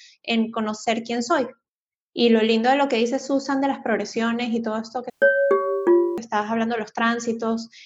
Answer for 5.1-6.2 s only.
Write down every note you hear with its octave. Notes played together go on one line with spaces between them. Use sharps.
C#5
G4
F4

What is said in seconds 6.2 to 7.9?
estabas hablando los tránsitos,